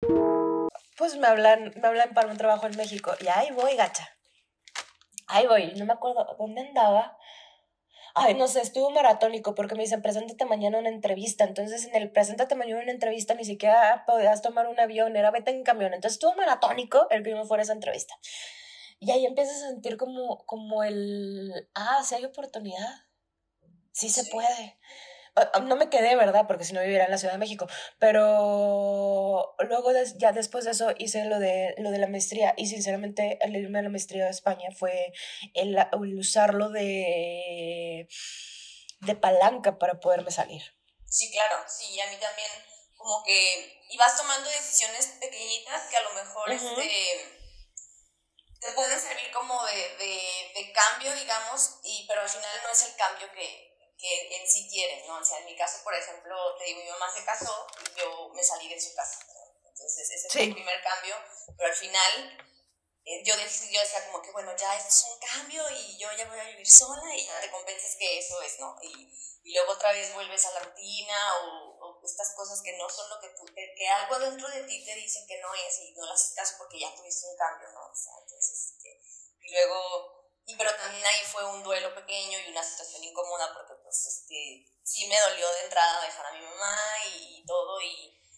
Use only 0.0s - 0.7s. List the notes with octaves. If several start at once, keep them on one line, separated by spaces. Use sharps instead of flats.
A#4
E4
G#4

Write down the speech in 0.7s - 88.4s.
pues me hablan, me hablan para un trabajo en México y ahí voy, gacha. Ahí voy, no me acuerdo dónde andaba ay, no sé, estuvo maratónico porque me dicen, preséntate mañana una entrevista. Entonces, en el preséntate mañana una entrevista ni siquiera podías tomar un avión, era vete en camión. Entonces, estuvo maratónico el que yo me fuera a esa entrevista. Y ahí empiezas a sentir como, como el, ah, si hay oportunidad, sí se puede. No me quedé, ¿verdad? Porque si no viviera en la Ciudad de México. Pero luego, ya después de eso, hice lo de, lo de la maestría. Y sinceramente, el irme a la maestría de España fue el, usarlo de, de palanca para poderme salir. Sí, claro. Sí, a mí también, como que ibas tomando decisiones pequeñitas que a lo mejor este, te pueden servir como de, de, de cambio, digamos, y, pero al final no es el cambio que que en sí quieren, ¿no? O sea, en mi caso, por ejemplo, te digo, mi mamá se casó y yo me salí de su casa. Entonces, ese fue el primer cambio, pero al final eh, yo, decidí, yo decía como que, bueno, ya es un cambio y yo ya voy a vivir sola y ya te convences que eso es, ¿no? Y, y luego otra vez vuelves a la rutina o, o, estas cosas que no son lo que tú, que, que, algo dentro de ti te dicen que no es y no haces caso porque ya tuviste un cambio, ¿no? O sea, entonces, este, y luego y pero también ahí fue un duelo pequeño y una situación incómoda porque pues este, sí me dolió de entrada dejar a mi mamá y, todo y,